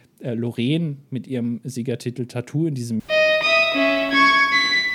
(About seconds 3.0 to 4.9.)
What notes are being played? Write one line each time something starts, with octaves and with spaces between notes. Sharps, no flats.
D#5
E5 D#6
C#4 E5
C#6 G#6
B6